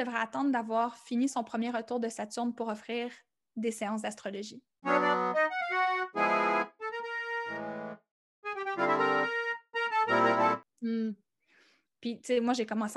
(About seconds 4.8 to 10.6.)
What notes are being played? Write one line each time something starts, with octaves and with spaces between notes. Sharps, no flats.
F#3 B3 C#4 D4 C#5
D4 D5
D#4 D#5
F#5
F5
F#4 F#5
F3 G#3 B3 E4 G#4 G#5
A4 A5
A#4 A#5
A#4 A#5
A2 E3 G#3
G#4 G#5
G4 G5
G4 G5
D3 G3 C4 E4 F4 F5
E4 E5
A#4 A#5
A#4 A#5
A4 A5
A#2 G3 C4 E4 A#4 A#5
A#4 A#5
A4 A5